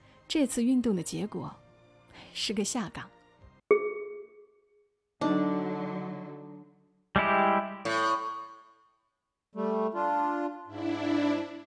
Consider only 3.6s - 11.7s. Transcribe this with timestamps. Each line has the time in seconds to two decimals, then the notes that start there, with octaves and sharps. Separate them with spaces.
3.71 G#4
5.21 D3 F#3 D4 D#4
7.16 G3 G#3 E4 G4
7.85 A2
9.55 G3 A3
9.94 D4 F4
10.67 G#2 D4 E4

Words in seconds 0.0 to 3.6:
这次运动的结果是个下岗。